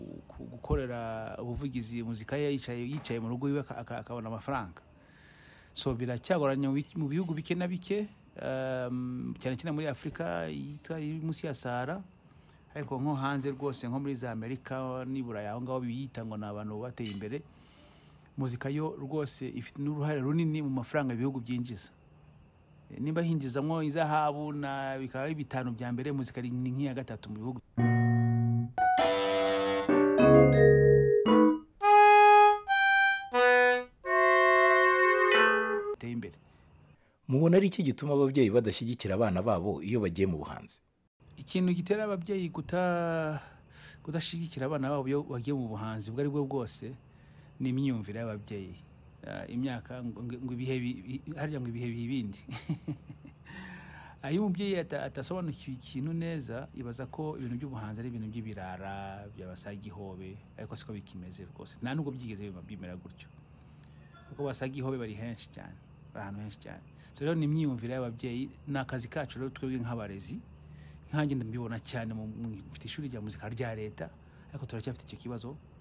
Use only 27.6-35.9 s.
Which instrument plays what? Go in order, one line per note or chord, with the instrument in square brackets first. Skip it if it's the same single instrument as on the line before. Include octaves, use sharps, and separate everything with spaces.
[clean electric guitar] A#2 F#4
[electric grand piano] F#5
[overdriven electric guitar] D4 B4 [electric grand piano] E5 G5
[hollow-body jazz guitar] D4 G4 C#5
[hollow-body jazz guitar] C#2 B3 D#5 [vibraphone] C#4 E4 G#4
[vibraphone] C5 F5
G#4 A#4
[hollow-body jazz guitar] A3 B4 [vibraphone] D#4
[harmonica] G#4
G5
B3
[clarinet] F#4 [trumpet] C5 [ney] E5
[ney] G#4
[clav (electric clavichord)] A3 B4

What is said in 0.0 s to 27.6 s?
gukorera ubuvugizi muzika ye yicaye mu rugo iwe aka- aka- akabona amafaranga. So biracyagoranye mu bi- mu bihugu bike na bike um, cyane cyane muri afurika yitwa munsi ya sahara. Ariko nko hanze rwose nko muri za amerika n'i burayi aho ngaho biyita ngo ni abantu bateye imbere. Muzika yo rwose ifite n'uruhare runini mu mafaranga ibihugu byinjiza. Nimba hinjizamo izahabu na bikaba ari bitanu bya mbere muzika ni nk'iya gatatu mu bihugu